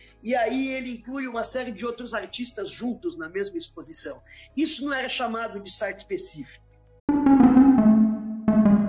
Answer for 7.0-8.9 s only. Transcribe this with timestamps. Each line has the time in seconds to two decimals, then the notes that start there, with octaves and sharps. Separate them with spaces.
7.09 D4
7.26 C#4
7.40 B3
7.43 C4
7.57 C4
7.61 C#4
7.78 A3
8.48 A3
8.65 G#3